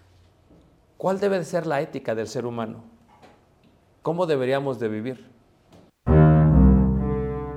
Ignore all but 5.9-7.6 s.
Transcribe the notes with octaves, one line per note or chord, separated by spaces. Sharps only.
D#2
C2
D3